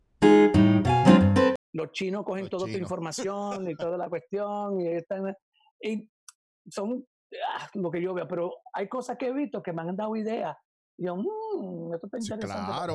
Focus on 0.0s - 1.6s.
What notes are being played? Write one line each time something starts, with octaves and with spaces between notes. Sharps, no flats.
G#3 D#4 F4 G#4
A2 G3 D#4
B2 F5 G#5
F#3 G#3 B3 C4 D4 F4
G2
C4 A4 B4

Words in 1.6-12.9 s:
los chinos cogen Los toda tu información y toda la cuestión y, están, y son ah, lo que yo veo, pero hay cosas que he visto que me han dado ideas. Y yo, mmm, esto está Sí, interesante para claro.